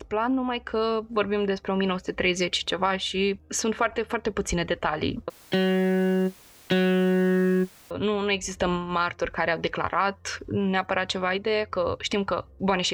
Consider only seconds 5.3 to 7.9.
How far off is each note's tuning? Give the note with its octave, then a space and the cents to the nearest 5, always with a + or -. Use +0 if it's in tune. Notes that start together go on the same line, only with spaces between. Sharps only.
F#3 +20
F#3 +0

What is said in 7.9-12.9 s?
Nu, nu există martori care au declarat neapărat ceva idee că știm că Bonnie și